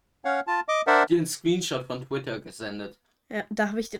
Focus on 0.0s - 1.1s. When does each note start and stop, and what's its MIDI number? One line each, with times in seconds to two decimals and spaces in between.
0.25 0.40 61
0.25 0.40 73
0.25 0.40 77
0.25 0.40 78
0.47 0.60 65
0.47 0.60 81
0.68 0.82 75
0.68 0.82 86
0.87 1.03 62
0.87 1.03 70
0.87 1.03 72
0.87 1.03 74
0.87 1.03 76
0.87 1.03 78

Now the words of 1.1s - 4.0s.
dir einen Screenshot von Twitter gesendet. Ja, da habe ich dir